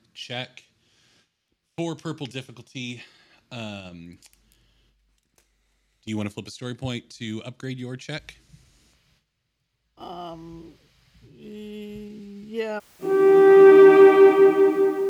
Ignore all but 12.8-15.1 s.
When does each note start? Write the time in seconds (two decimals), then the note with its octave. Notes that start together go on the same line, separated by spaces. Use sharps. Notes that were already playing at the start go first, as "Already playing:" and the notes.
13.05 D#4 G4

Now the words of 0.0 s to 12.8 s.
check for purple difficulty. Um, do you want to flip a story point to upgrade your check? Um, Yeah,